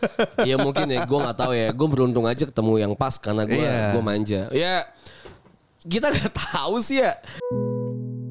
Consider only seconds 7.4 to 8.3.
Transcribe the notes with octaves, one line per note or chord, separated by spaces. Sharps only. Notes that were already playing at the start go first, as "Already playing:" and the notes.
Already playing: B4
B2 G#3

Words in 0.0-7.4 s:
ya mungkin ya, gue nggak tahu ya. Gue beruntung aja ketemu yang pas karena gue Iya. gue manja. Ya kita nggak tahu sih ya.